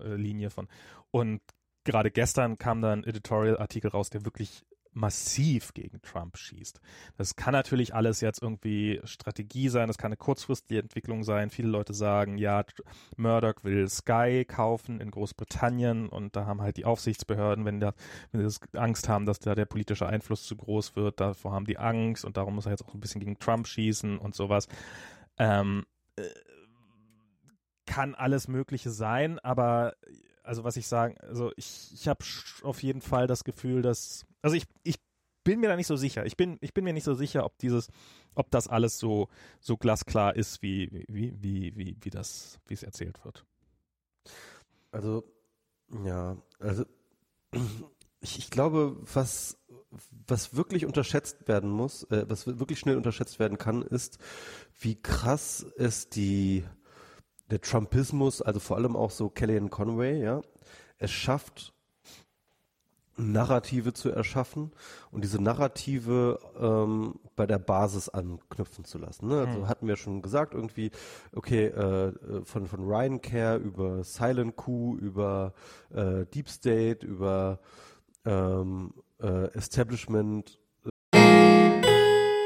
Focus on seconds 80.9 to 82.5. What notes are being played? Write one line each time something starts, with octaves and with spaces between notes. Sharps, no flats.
F3 G#3 A#3 D#4
G#4 B4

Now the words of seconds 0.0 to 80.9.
äh, Linie von. Und gerade gestern kam da ein Editorial-Artikel raus, der wirklich massiv gegen Trump schießt. Das kann natürlich alles jetzt irgendwie Strategie sein, das kann eine kurzfristige Entwicklung sein. Viele Leute sagen, ja, Murdoch will Sky kaufen in Großbritannien und da haben halt die Aufsichtsbehörden, wenn, da, wenn sie Angst haben, dass da der politische Einfluss zu groß wird, davor haben die Angst und darum muss er jetzt auch ein bisschen gegen Trump schießen und sowas. Ähm, äh, kann alles Mögliche sein, aber also was ich sagen, also ich, ich habe auf jeden Fall das Gefühl, dass also ich, ich bin mir da nicht so sicher. Ich bin, ich bin mir nicht so sicher, ob dieses, ob das alles so, so glasklar ist, wie, wie, wie, wie, wie das, wie es erzählt wird. Also, ja, also, ich, ich glaube, was, was wirklich unterschätzt werden muss, äh, was wirklich schnell unterschätzt werden kann, ist, wie krass es die, der Trumpismus, also vor allem auch so Kellyanne Conway, ja, es schafft, Narrative zu erschaffen und diese Narrative ähm, bei der Basis anknüpfen zu lassen. Ne? Also mhm. hatten wir schon gesagt, irgendwie, okay, äh, von, von Ryan Care über Silent Coup, über äh, Deep State, über ähm, äh, Establishment äh,